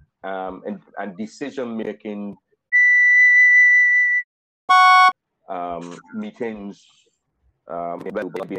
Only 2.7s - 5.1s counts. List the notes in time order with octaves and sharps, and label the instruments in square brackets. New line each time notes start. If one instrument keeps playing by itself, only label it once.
[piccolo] B6
[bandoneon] F#5 C#6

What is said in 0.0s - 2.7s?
um, and, and decision making